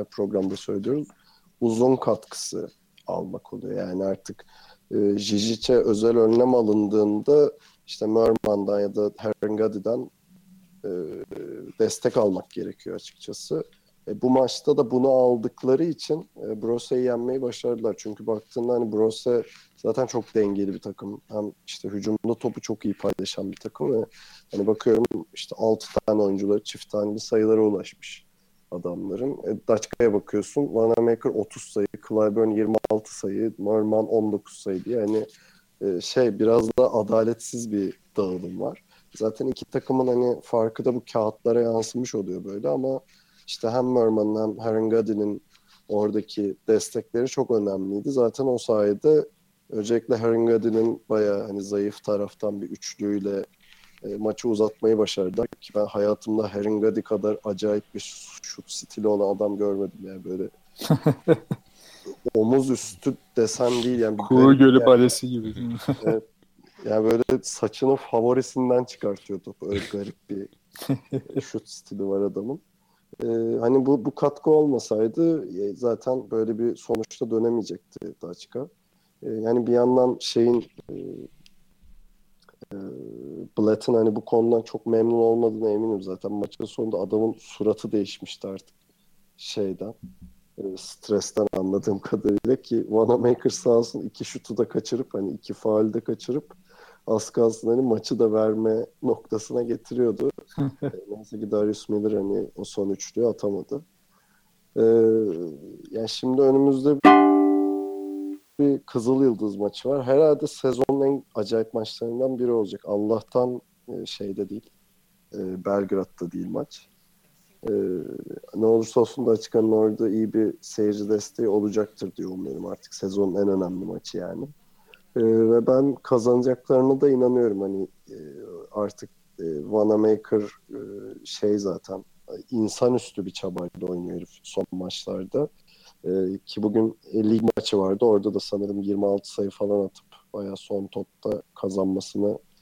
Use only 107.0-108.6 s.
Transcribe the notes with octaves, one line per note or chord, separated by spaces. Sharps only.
D4 G4 E5 F#5 G#5 C6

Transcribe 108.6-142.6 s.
bir Kızıl Yıldız maçı var. Herhalde sezonun en acayip maçlarından biri olacak. Allah'tan e, şeyde değil. E, Belgrad'da değil maç. E, ne olursa olsun da açıkçası orada iyi bir seyirci desteği olacaktır diye umuyorum artık. Sezonun en önemli maçı yani. E, ve ben kazanacaklarına da inanıyorum. Hani e, artık e, Vanamaker şey zaten insanüstü bir çabayla oynuyor herif son maçlarda. E, ki bugün e, lig maçı vardı. Orada da sanırım 26 sayı falan atıp bayağı son topta kazanmasını